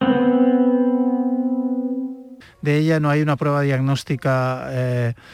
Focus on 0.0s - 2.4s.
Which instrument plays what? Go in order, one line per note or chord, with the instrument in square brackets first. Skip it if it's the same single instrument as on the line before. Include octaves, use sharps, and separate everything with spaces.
[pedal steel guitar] B3 C4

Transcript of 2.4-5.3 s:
de ella, no hay una prueba diagnóstica eh,